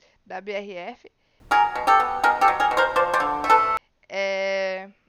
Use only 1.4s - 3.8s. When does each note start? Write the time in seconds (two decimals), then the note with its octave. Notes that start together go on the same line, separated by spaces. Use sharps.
1.51 F#3 G#4 A#4
1.75 B2
1.87 G4 A4
2.00 B3
2.24 B2 G#4 A#4
2.41 G4 A4
2.48 F#3
2.60 G#4 A#4
2.71 B2
2.77 A#4 C5
2.96 F3 C5 D5
3.14 C5 D5
3.20 D3
3.44 A3
3.50 A4 B4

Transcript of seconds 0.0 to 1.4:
da BRF.